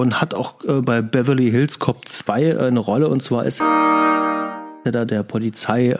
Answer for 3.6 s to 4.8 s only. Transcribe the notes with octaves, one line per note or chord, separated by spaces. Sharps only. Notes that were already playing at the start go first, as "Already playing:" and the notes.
Already playing: G3 A#3 D#4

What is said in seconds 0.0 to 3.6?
und hat auch äh, bei Beverly Hills Cop 2 äh, eine Rolle und zwar ist